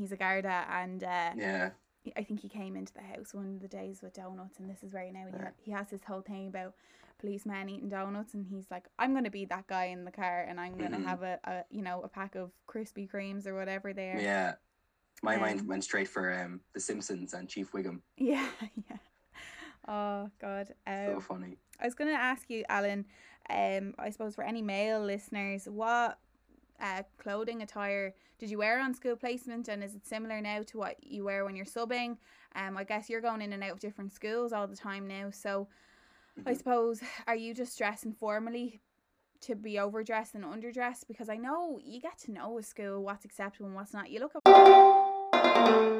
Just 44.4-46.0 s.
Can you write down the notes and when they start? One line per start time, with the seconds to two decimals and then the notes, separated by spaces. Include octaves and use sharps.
44.46 G4
44.55 F4
44.66 G4
45.33 F4
45.44 F4
45.55 A#3
45.66 A3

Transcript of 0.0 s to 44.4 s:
he's a Garda, and uh, Yeah. I think he came into the house one of the days with donuts, and this is where now he ha- he has his whole thing about policemen eating donuts, and he's like, I'm gonna be that guy in the car, and I'm gonna have a, a you know a pack of Krispy Kremes or whatever there. Yeah. My Um, mind went straight for um The Simpsons and Chief Wiggum. Yeah, yeah. Oh God. Um, so funny. I was going to ask you, Alan. Um, I suppose for any male listeners, what uh, clothing attire did you wear on school placement, and is it similar now to what you wear when you're subbing? Um, I guess you're going in and out of different schools all the time now, so Mm-hmm. I suppose are you just dressing formally to be overdressed and underdressed? Because I know you get to know a school what's acceptable and what's not. You look at